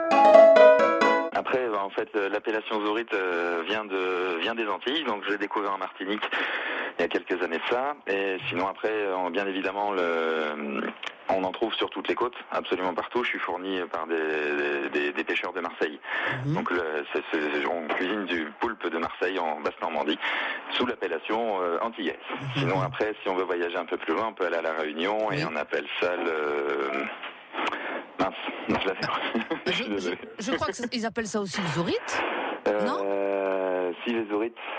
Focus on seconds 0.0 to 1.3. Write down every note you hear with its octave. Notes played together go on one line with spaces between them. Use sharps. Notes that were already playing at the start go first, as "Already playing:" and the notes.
Already playing: E4
C#4 G#5
D#5
C#4 E5
B4 D#5
E4 C#5
C#4 B4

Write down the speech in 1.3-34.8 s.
Après, bah, en fait, euh, l'appellation Zourite euh, vient de vient des Antilles, donc je l'ai découvert en Martinique il y a quelques années de ça. Et sinon, après, euh, bien évidemment, le, on en trouve sur toutes les côtes, absolument partout. Je suis fourni par des, des, des pêcheurs de Marseille. Donc, le, c'est- c'est- on cuisine du poulpe de Marseille en Basse-Normandie, sous l'appellation euh, antillaise. Sinon, après, si on veut voyager un peu plus loin, on peut aller à La Réunion et on appelle ça le... Mince, je. Je. Je crois qu'ils appellent ça aussi le zourite. Euh, si les Zourites.